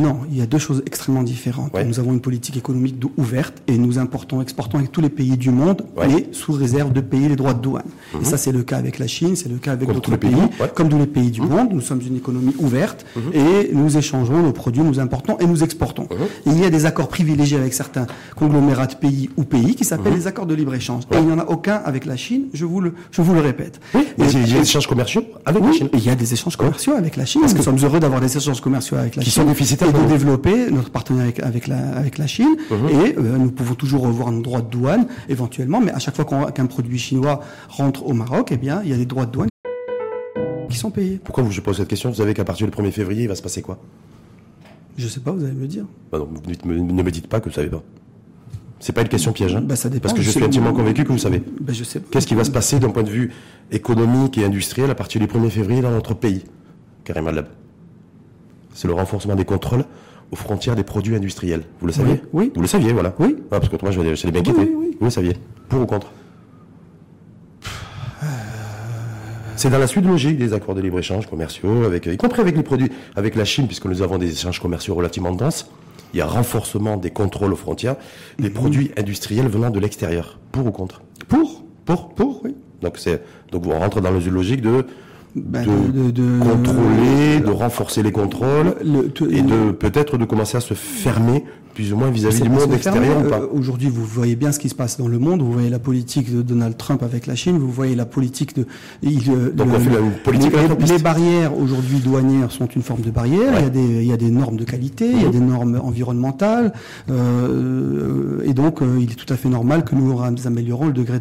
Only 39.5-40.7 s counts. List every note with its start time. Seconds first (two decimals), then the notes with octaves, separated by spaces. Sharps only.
39.65 B4
39.88 B4
39.99 A4
40.12 B4
40.35 C2 C3 D#3 B4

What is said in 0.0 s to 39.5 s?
Non, il y a deux choses extrêmement différentes. Nous avons une politique économique ouverte et nous importons, exportons avec tous les pays du monde, mais sous réserve de payer les droits de douane. Et mhm. ça, c'est le cas avec la Chine, c'est le cas avec d'autres pays, comme tous les pays du mhm. monde. Nous sommes une économie ouverte mhm. et nous échangeons nos produits, nous importons et nous exportons. il y a des accords privilégiés avec certains conglomérats de pays ou pays qui s'appellent les accords de libre-échange. Et il n'y en a aucun avec la Chine, je vous le, je vous le répète. Oui, il y a des échanges commerciaux avec la Chine. Il y a des échanges commerciaux avec la Chine. Parce que nous sommes heureux d'avoir des échanges commerciaux avec la qui Chine sont déficitaires et de développer notre partenariat avec, la, avec la Chine. Mhm. Et euh, nous pouvons toujours revoir nos droits de douane éventuellement, mais à chaque fois qu'un produit chinois rentre au Maroc, eh bien, il y a des droits de douane